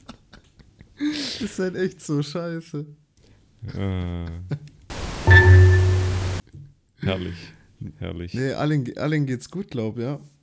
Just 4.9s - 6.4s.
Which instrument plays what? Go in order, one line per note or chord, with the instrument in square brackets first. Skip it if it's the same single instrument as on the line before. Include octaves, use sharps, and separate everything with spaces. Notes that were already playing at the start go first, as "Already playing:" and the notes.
[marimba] F#2 A6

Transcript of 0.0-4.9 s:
Das ist halt echt so scheiße. Äh,